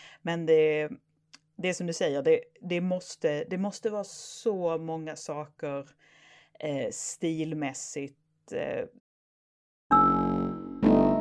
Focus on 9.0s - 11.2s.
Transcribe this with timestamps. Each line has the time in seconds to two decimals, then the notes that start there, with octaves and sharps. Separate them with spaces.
9.91 F#1 D4 E6
10.83 G1 A3 D#4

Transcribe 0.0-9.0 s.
Men det, det är som du säger, det, det, måste, det måste vara så många saker eh, stilmässigt, eh,